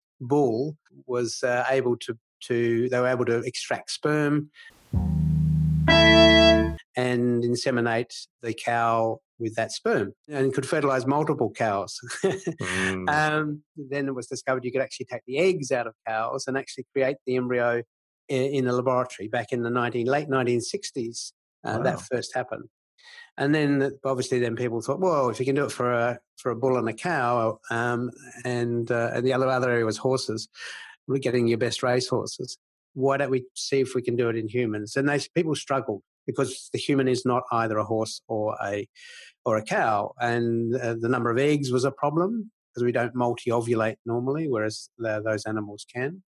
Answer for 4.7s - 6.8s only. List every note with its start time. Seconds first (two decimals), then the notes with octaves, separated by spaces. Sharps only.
4.93 D#2 D#3 F#3
5.88 A3 E4 E5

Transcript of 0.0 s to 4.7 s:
bull was uh, able to, to, they were able to extract sperm